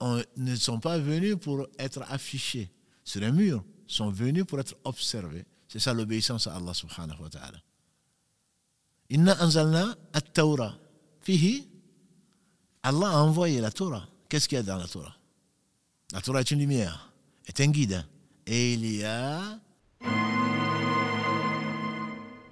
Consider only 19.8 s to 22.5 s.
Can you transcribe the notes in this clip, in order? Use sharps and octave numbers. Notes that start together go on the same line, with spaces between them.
A2 D#3 B3 C6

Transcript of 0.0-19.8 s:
ne sont pas venus pour être affichés sur un mur, sont venus pour être observés. C'est ça l'obéissance à Allah subhanahu wa ta'ala. Inna anzalna at-Torah. Fihi, Allah a envoyé la Torah. Qu'est-ce qu'il y a dans la Torah? La Torah est une lumière est un guide. Et il y a